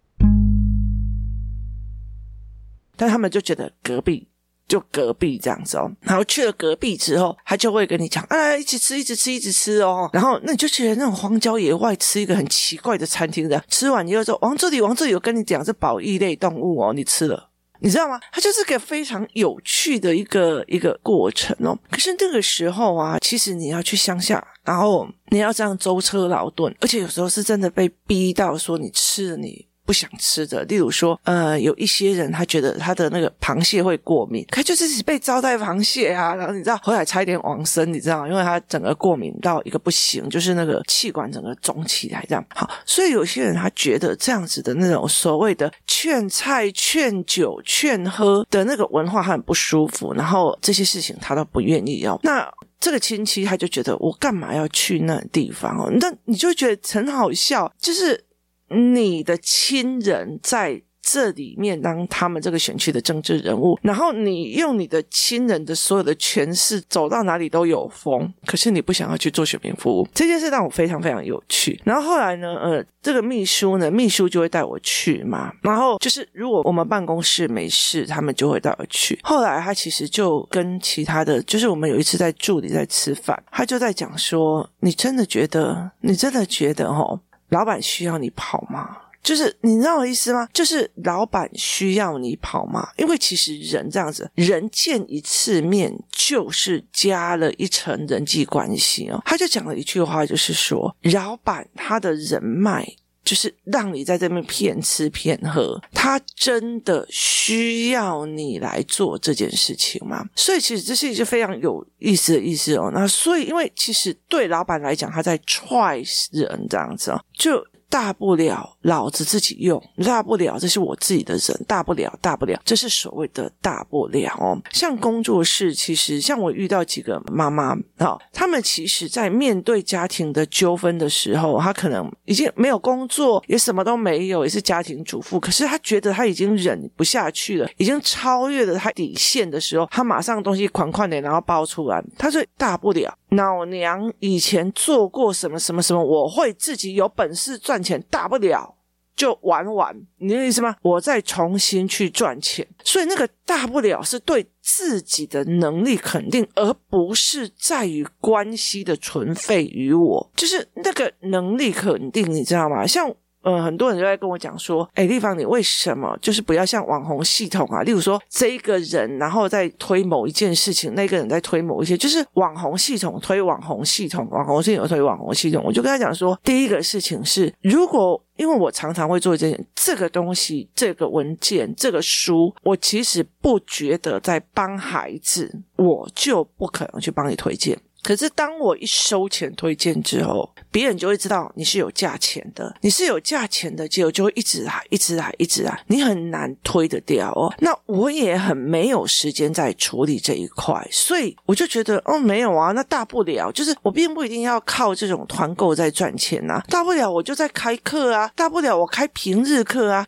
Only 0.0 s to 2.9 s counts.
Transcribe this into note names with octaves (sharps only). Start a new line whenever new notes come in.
G#1 G#3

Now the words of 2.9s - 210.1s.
但他们就觉得隔壁就隔壁这样子哦。然后去了隔壁之后，他就会跟你讲，啊，一起吃，一直吃，一直吃哦。然后那你就觉得那种荒郊野外吃一个很奇怪的餐厅的，吃完以后说，王助理，王助理，我跟你讲，这保育类动物哦，你吃了。你知道吗？它就是个非常有趣的一个一个过程哦。可是那个时候啊，其实你要去乡下，然后你要这样舟车劳顿，而且有时候是真的被逼到说你吃了你。不想吃的，例如说，呃，有一些人他觉得他的那个螃蟹会过敏，他就自己被招待螃蟹啊，然后你知道后来差一点往生，你知道，因为他整个过敏到一个不行，就是那个气管整个肿起来这样。好，所以有些人他觉得这样子的那种所谓的劝菜、劝酒、劝喝的那个文化很不舒服，然后这些事情他都不愿意要。那这个亲戚他就觉得我干嘛要去那地方哦？那你就觉得很好笑，就是。你的亲人在这里面当他们这个选区的政治人物，然后你用你的亲人的所有的权势走到哪里都有风，可是你不想要去做选民服务，这件事让我非常非常有趣。然后后来呢，呃，这个秘书呢，秘书就会带我去嘛。然后就是如果我们办公室没事，他们就会带我去。后来他其实就跟其他的，就是我们有一次在助理在吃饭，他就在讲说：“你真的觉得？你真的觉得？哦？”老板需要你跑吗？就是你知道我意思吗？就是老板需要你跑吗？因为其实人这样子，人见一次面就是加了一层人际关系哦。他就讲了一句话，就是说，老板他的人脉。就是让你在这边骗吃骗喝，他真的需要你来做这件事情吗？所以其实这是一个非常有意思的意思哦。那所以，因为其实对老板来讲，他在踹人这样子哦，就。大不了老子自己用，大不了这是我自己的人，大不了大不了，这是所谓的大不了哦。像工作室，其实像我遇到几个妈妈啊，他们其实在面对家庭的纠纷的时候，她可能已经没有工作，也什么都没有，也是家庭主妇，可是她觉得她已经忍不下去了，已经超越了她底线的时候，她马上东西款款的然后爆出来，她说大不了。老娘以前做过什么什么什么，我会自己有本事赚钱，大不了就玩玩，你的意思吗？我再重新去赚钱，所以那个大不了是对自己的能力肯定，而不是在于关系的存废与我，就是那个能力肯定，你知道吗？像。呃，很多人都在跟我讲说，诶，丽芳，你为什么就是不要像网红系统啊？例如说，这一个人然后在推某一件事情，那个人在推某一些，就是网红系统推网红系统，网红系统推网红系统。我就跟他讲说，第一个事情是，如果因为我常常会做这件这个东西，这个文件，这个书，我其实不觉得在帮孩子，我就不可能去帮你推荐。可是当我一收钱推荐之后，别人就会知道你是有价钱的，你是有价钱的，结果就会一直来，一直来，一直来，你很难推得掉哦。那我也很没有时间在处理这一块，所以我就觉得，哦，没有啊，那大不了就是我并不一定要靠这种团购在赚钱呐，大不了我就在开课啊，大不了我开平日课啊。